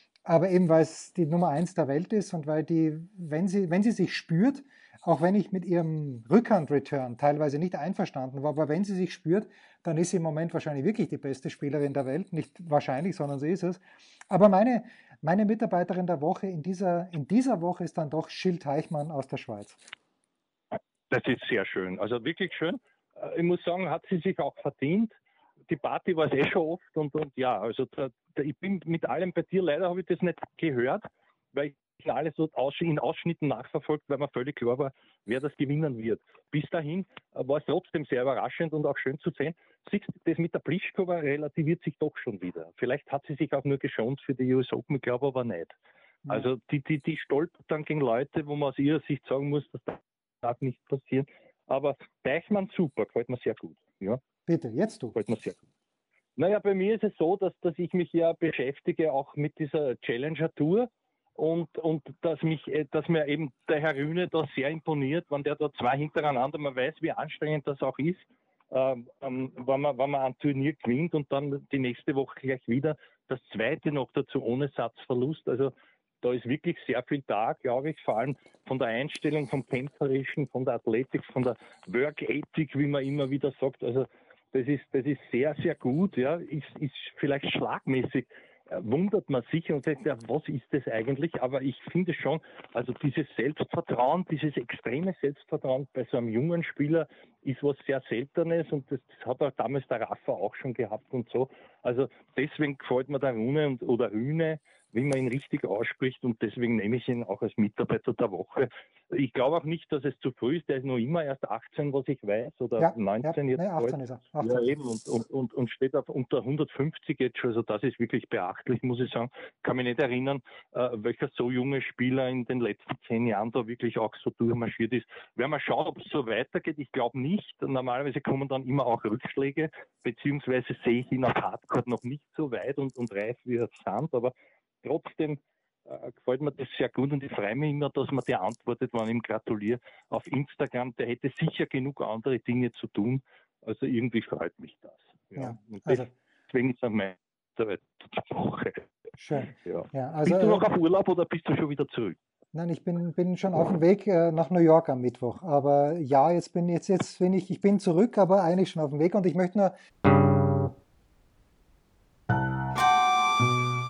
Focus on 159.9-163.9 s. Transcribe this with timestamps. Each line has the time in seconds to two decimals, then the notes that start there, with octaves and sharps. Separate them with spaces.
160.05 G2 C#3
162.29 C2 A5 F#6
162.78 F#4 F#5 G5 A5 C6 D6
163.39 B2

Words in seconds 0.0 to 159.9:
Aber eben, weil es die Nummer eins der Welt ist und weil die, wenn sie, wenn sie sich spürt, auch wenn ich mit ihrem Rückhand-Return teilweise nicht einverstanden war, aber wenn sie sich spürt, dann ist sie im Moment wahrscheinlich wirklich die beste Spielerin der Welt. Nicht wahrscheinlich, sondern sie ist es. Aber meine, meine Mitarbeiterin der Woche in dieser, in dieser Woche ist dann doch Schild Teichmann aus der Schweiz. Das ist sehr schön. Also wirklich schön. Äh, ich muss sagen, hat sie sich auch verdient. Die Party war es eh schon oft und, und ja, also da, ich bin mit allem bei dir. Leider habe ich das nicht gehört, weil ich alles so in Ausschnitten nachverfolgt, weil mir völlig klar war, wer das gewinnen wird. Bis dahin äh, war es trotzdem sehr überraschend und auch schön zu sehen. Siehst das mit der Plischkova relativiert sich doch schon wieder. Vielleicht hat sie sich auch nur geschont für die US Open, glaube aber nicht. Also die, die, die stolpert dann gegen Leute, wo man aus ihrer Sicht sagen muss, das darf nicht passieren. Aber Deichmann super, gefällt mir sehr gut. Ja. Bitte, jetzt du. Gefällt mir sehr gut. Naja, bei mir ist es so, dass, dass ich mich ja beschäftige auch mit dieser Challenger Tour und, und dass mich, äh, dass mir eben der Herr Rühne da sehr imponiert, wenn der da zwei hintereinander, man weiß, wie anstrengend das auch ist, ähm, ähm, wenn, man, wenn man ein Turnier gewinnt und dann die nächste Woche gleich wieder das zweite noch dazu ohne Satzverlust. Also da ist wirklich sehr viel da, glaube ich, vor allem von der Einstellung, vom Kämpferischen, von der Athletik, von der Work Ethic, wie man immer wieder sagt. Also das ist, das ist sehr, sehr gut, ja, ist, ist vielleicht schlagmäßig wundert man sich und sagt, ja, was ist das eigentlich? Aber ich finde schon, also dieses Selbstvertrauen, dieses extreme Selbstvertrauen bei so einem jungen Spieler ist was sehr Seltenes und das, das hat auch damals der Rafa auch schon gehabt und so. Also deswegen gefällt mir der Rune und, oder Rühne, wie man ihn richtig ausspricht und deswegen nehme ich ihn auch als Mitarbeiter der Woche. Ich glaube auch nicht, dass es zu früh ist. Der ist noch immer erst 18, was ich weiß, oder ja, 19 ja, jetzt. Nee, 18 ist er. 18. Ja, eben, und, und, und, und steht auf unter 150 jetzt schon. Also das ist wirklich beachtlich, muss ich sagen. Kann mich nicht erinnern, äh, welcher so junge Spieler in den letzten zehn Jahren da wirklich auch so durchmarschiert ist. Werden wir schauen, ob es so weitergeht. Ich glaube nicht. Normalerweise kommen dann immer auch Rückschläge, beziehungsweise sehe ich ihn auf Hardcore noch nicht so weit und, und reif wie er Sand, aber trotzdem äh, gefällt mir das sehr gut und ich freue mich immer, dass man dir antwortet, wenn ich ihm gratuliere auf Instagram. Der hätte sicher genug andere Dinge zu tun. Also irgendwie freut mich das. Ja. ja also, deswegen ist er meine Woche. Schön. Ja. Ja, also, bist du noch äh, auf Urlaub oder bist du schon wieder zurück? Nein, ich bin, bin schon auf dem Weg äh, nach New York am Mittwoch. Aber ja, jetzt bin jetzt, jetzt bin ich, ich bin zurück, aber eigentlich schon auf dem Weg. Und ich möchte nur